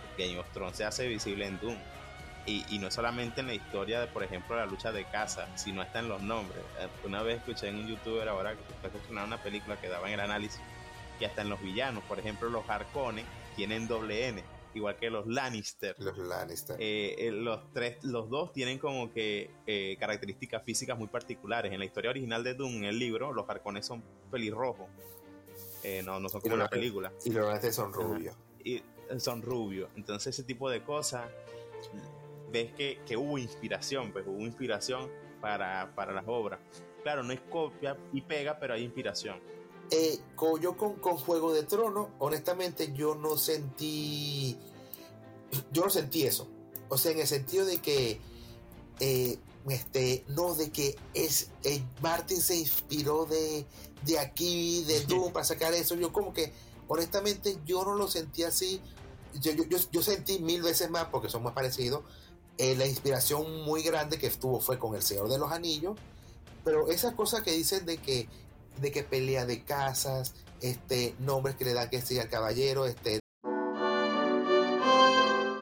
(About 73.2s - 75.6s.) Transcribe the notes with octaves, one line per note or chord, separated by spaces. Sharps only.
B2 A3 D4
B2 A3 D4 D5
D3 F#3 B3 D4 F#4
D3 F#3 B3 D4 F#4 D5
E2 B2 A3 C4 G4 C5
E2 B2 A3 C4 G4